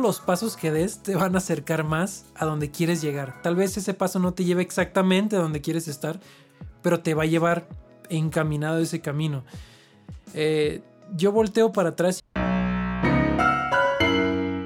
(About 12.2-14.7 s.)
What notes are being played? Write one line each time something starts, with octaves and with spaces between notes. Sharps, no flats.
B1
C#2 F3 B3 D#4 A#6 C#7
F5 F#5 E6 F6
C#5 B5 F6 F#6
F#2 E4 A#4 C7 F#7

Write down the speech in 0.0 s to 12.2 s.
los pasos que des te van a acercar más a donde quieres llegar. Tal vez ese paso no te lleve exactamente a donde quieres estar, pero te va a llevar encaminado ese camino. Eh, yo volteo para atrás